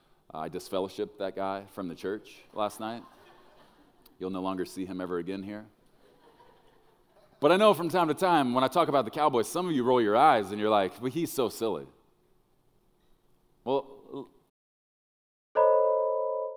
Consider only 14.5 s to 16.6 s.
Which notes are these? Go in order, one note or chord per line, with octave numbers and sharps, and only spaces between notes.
A4 C5 C#5 D#5 A#5 B5